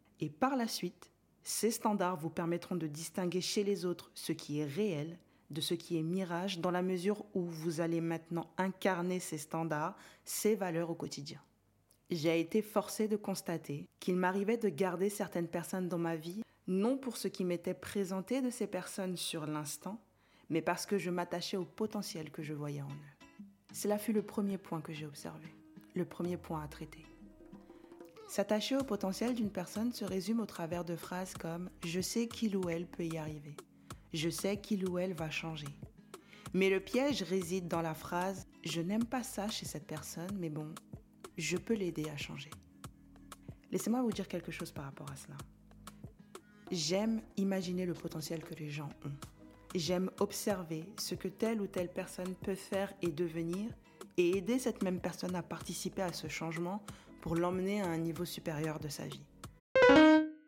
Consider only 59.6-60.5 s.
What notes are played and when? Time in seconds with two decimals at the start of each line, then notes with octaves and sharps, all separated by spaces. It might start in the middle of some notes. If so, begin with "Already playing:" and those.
59.75 C5
59.82 B4
59.89 C#4
59.96 D#4